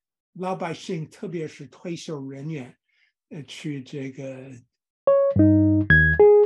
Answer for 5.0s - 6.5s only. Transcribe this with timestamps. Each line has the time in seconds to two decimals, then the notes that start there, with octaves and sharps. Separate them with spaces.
5.07 C#5
5.36 G2 D#4
5.90 D#2 G#6
6.20 G#4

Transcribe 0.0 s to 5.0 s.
老百姓特别是退休人员呃去这个